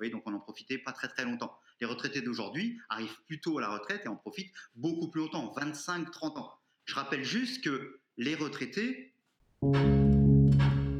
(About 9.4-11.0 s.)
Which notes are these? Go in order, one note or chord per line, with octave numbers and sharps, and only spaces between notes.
C#3
C#2
C#2
C#3
C#3
C#3